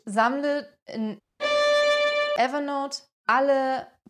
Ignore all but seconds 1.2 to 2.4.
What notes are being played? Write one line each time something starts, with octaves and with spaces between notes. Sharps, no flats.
D5